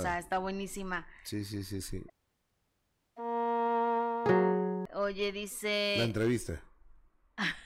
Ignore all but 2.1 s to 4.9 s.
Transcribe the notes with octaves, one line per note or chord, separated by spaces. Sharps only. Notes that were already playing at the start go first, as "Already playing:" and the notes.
A#3
F#3 G#4